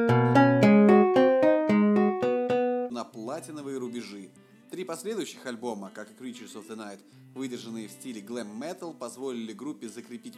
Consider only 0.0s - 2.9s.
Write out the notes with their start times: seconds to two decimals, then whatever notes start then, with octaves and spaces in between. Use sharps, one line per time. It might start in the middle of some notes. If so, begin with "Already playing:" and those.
Already playing: A#3
0.09 B2
0.35 C#4
0.63 G#3
0.89 F#4
1.16 C4
1.43 D#4
1.69 G#3
1.96 F#4
2.22 B3
2.50 B3